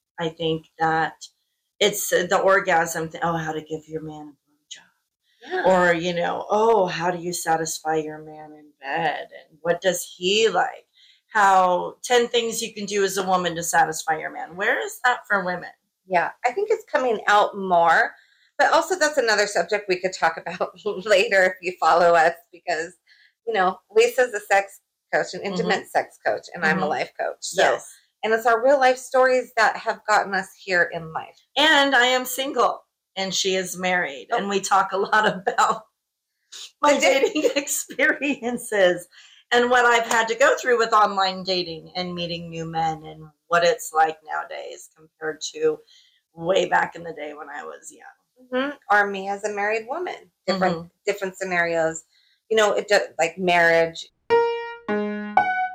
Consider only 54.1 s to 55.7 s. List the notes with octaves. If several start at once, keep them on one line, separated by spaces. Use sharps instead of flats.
A#4
G#3
F#5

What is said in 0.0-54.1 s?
I think that it's the orgasm thing. Oh, how to give your man a blowjob. Yeah. or you know oh how do you satisfy your man in bed and what does he like how 10 things you can do as a woman to satisfy your man where is that for women Yeah, I think it's coming out more. But also, that's another subject we could talk about later if you follow us, because, you know, Lisa's a sex coach, an intimate sex coach, and I'm a Mhm. life coach. So, yes and it's our real life stories that have gotten us here in life. and i am single and she is married Oh. and we talk a lot about my dating experiences and what i've had to go through with online dating and meeting new men and what it's like nowadays compared to way back in the day when i was young hmm Or me as a married woman, different different scenarios. You know, it just like marriage.